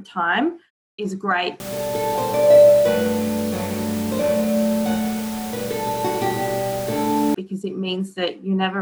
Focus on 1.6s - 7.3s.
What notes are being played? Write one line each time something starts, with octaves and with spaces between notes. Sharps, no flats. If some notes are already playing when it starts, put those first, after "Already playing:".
Already playing: B2 G3
A4
A4
B2 G3 C5
D5
E5
G2 F#3 A3 B4
G2 F#3 A3
C5
F#2 F#3 A3 D5
F#2 F#3 A3 F#5
B2 G3 B4
A4
A4
F#4
B2 G3 G4
D2 D3 A3 A4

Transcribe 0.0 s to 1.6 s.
time is great